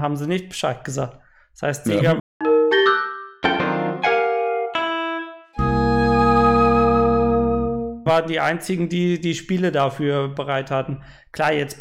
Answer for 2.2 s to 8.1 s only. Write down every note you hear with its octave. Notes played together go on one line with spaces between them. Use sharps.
D#4 A#4
G4 A5 G6 A6 A#6 G7
D6 E6 F#6 G6
F#2 F4 A4 G5
D#3 F3 F#3 C4 D4 F4
G4 A#4 F5 F#5 G#5
E4
C2 A#3 G#5 D#6